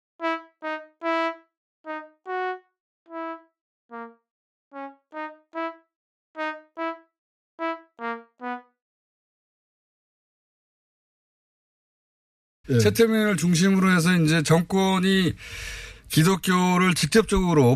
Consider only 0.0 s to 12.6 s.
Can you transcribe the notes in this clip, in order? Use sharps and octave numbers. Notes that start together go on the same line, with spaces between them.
E4
D#4
E4
D#4
F#4
E4
A#3
C#4
D#4
E4
D#4
E4
E4
A#3
B3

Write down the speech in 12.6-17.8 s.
예. 최태민을 중심으로 해서 이제 정권이 기독교를 직접적으로